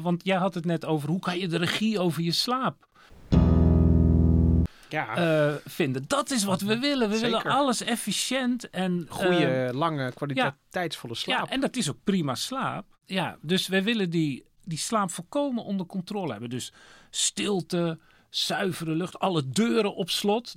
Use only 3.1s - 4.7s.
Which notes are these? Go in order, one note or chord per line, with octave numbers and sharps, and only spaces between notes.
B1 E2 B2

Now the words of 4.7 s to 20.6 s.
ja, eh, vinden. Dat is wat we willen. We Zeker. willen alles efficiënt en... goede, eh, lange, kwaliteitsvolle slaap. ja, en dat is ook prima slaap. Ja, dus wij willen die, die slaap volkomen onder controle hebben. Dus stilte, zuivere lucht, alle deuren op slot.